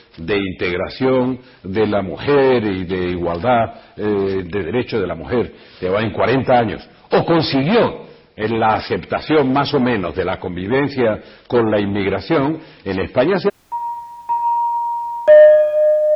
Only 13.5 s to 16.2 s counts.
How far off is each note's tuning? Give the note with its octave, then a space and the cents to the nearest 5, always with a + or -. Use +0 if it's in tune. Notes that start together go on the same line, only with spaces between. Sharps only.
A#5 +25
A#5 +20
D#5 -40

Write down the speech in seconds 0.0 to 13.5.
de integración de la mujer y de igualdad eh, de derechos de la mujer. Lleva en 40 años, o consiguió en la aceptación más o menos de la convivencia con la inmigración, en España se